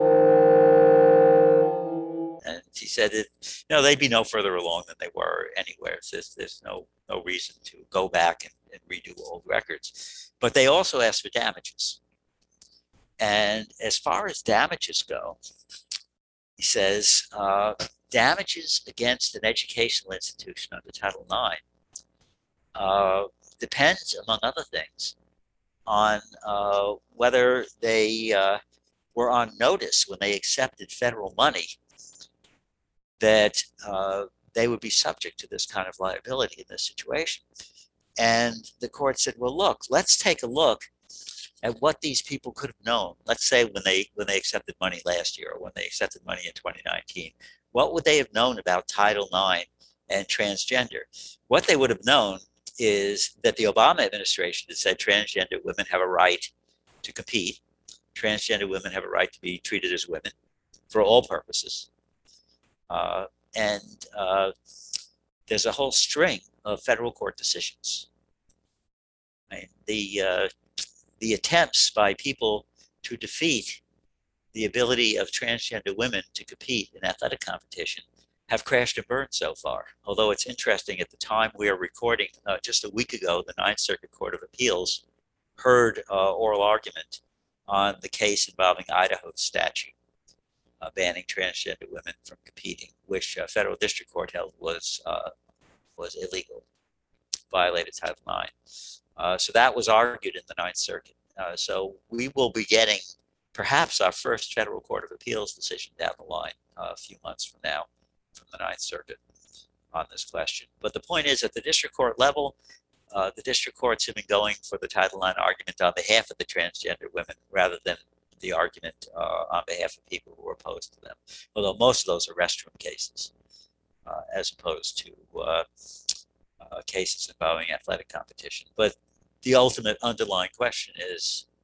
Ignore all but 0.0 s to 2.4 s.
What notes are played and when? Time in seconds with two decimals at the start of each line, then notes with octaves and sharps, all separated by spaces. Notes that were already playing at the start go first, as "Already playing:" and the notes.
Already playing: D#3 F3
1.79 E3
2.02 E3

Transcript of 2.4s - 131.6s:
And he said that you know they'd be no further along than they were anywhere. So there's, there's no no reason to go back and, and redo old records. But they also asked for damages. And as far as damages go, he says uh, damages against an educational institution under Title IX uh, depends, among other things, on uh, whether they uh, were on notice when they accepted federal money that uh, they would be subject to this kind of liability in this situation. And the court said, well, look, let's take a look at what these people could have known. Let's say when they when they accepted money last year or when they accepted money in 2019, what would they have known about Title IX and transgender? What they would have known is that the Obama administration had said transgender women have a right to compete. Transgender women have a right to be treated as women for all purposes. Uh, and uh, there's a whole string of federal court decisions. The uh, the attempts by people to defeat the ability of transgender women to compete in athletic competition have crashed and burned so far. Although it's interesting, at the time we are recording, uh, just a week ago, the Ninth Circuit Court of Appeals heard uh, oral argument on the case involving Idaho's statute uh, banning transgender women from competing, which a federal district court held was uh, was illegal, violated Title IX. Uh, so that was argued in the Ninth Circuit. Uh, so we will be getting perhaps our first federal court of appeals decision down the line uh, a few months from now from the Ninth Circuit on this question. But the point is, at the district court level, uh, the district courts have been going for the Title IX argument on behalf of the transgender women rather than the argument uh, on behalf of people who are opposed to them. Although most of those are restroom cases, uh, as opposed to uh, uh, cases involving athletic competition. But the ultimate underlying question is